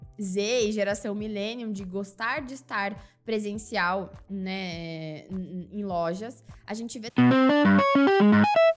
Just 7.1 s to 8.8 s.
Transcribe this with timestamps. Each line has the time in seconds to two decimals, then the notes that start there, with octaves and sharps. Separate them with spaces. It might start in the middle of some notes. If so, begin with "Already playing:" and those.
7.18 B2
7.31 C4
7.49 D4
7.65 G2
7.79 C#5
7.95 C#4
8.07 G4
8.20 G#3
8.32 G#2
8.44 G#5
8.56 E5